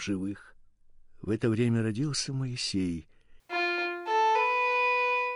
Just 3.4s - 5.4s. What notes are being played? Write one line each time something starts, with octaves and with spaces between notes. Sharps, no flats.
F4
A4
B4